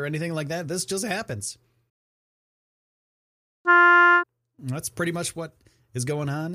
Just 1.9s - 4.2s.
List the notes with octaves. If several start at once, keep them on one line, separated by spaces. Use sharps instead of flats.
F4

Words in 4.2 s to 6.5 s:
That's pretty much what is going on.